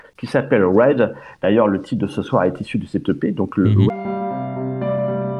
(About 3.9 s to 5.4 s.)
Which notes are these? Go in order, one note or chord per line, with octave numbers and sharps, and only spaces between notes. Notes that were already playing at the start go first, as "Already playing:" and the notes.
Already playing: G3 F5
G3
C3
C3
G3 D5
G3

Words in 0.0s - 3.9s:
qui s'appelle Red. D'ailleurs, le titre de ce soir est issu de cet EP, donc le Mhm.